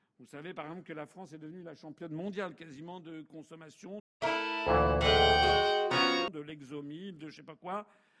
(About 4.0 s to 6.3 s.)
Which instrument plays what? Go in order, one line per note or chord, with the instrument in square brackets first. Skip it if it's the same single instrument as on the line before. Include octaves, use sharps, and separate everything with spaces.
[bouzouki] A3 A#4 [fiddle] E4
[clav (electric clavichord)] D2 A#2 E3
[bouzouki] A2 G#3 [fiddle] F#5 G5
[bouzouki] G#3 F#4
[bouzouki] F3 F#4 [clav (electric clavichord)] B3 C#4 [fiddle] A#5 C#6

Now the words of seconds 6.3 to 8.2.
de l'exomil, de je sais pas quoi,